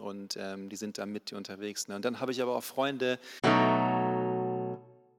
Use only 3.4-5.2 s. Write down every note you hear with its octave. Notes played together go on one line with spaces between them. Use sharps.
B2 F#3 A3 D#4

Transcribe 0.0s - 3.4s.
und ähm, die sind da mit dir unterwegs. Ne? Und dann habe ich aber auch Freunde,